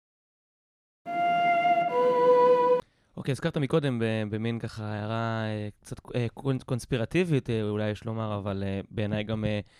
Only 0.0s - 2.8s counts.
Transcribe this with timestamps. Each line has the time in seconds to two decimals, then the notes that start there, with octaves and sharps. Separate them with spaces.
1.10 F5
1.91 B4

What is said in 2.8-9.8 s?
אוקיי, okay, הזכרת מקודם במין ככה הערה אה, קצת אה, קונספירטיבית, אה, אולי יש לומר, אבל בעיניי גם